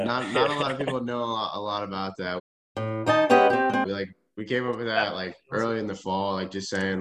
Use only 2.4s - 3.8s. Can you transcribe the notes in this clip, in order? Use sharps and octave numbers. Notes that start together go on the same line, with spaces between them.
A2
D#3 D#4 D#5 A5
G#3 C#4 G4 B4 D#5 F#5
C4 G4
G#3 C4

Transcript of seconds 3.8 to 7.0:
We like we came up with that like early in the fall, like just saying